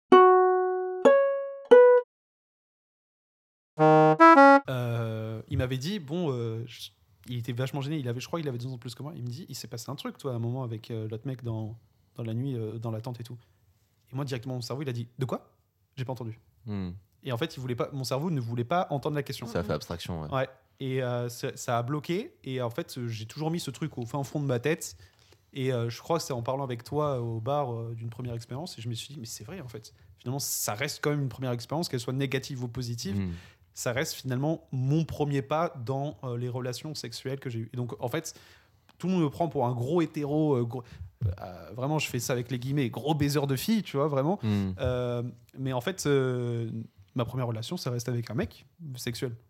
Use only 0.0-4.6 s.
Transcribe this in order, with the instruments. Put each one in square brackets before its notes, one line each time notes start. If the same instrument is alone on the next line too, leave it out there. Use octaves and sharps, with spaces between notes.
[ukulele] F#4
C#5
B4
[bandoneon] D#3
E4
C#4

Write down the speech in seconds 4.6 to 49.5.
Euh, il m'avait dit, bon, euh, je- il était vachement gêné. Il avait, je crois, il avait deux ans de plus que moi. Il me dit, il s'est passé un truc, toi, à un moment avec euh, l'autre mec dans, dans la nuit, dans la tente et tout. Et moi, directement, mon cerveau, il a dit, de quoi? J'ai pas entendu. Hmm. Et en fait, il voulait pas, mon cerveau ne voulait pas entendre la question. Ça fait abstraction, ouais. Ouais. Et ça, ça a bloqué. Et en fait, j'ai toujours mis ce truc au fin fond de ma tête. Et euh, je crois que c'est en parlant avec toi euh, au bar euh, d'une première expérience. Et je me suis dit, mais c'est vrai, en fait. Finalement, ça reste quand même une première expérience, qu'elle soit négative ou positive. Hmm. ça reste finalement mon premier pas dans euh, les relations sexuelles que j'ai eues. Et donc, en fait, tout le monde me prend pour un gros hétéro. gros- vraiment, je fais ça avec les guillemets, gros baiser de filles, tu vois, vraiment. Hmm. Mais en fait, ma première relation, ça reste avec un mec sexuel.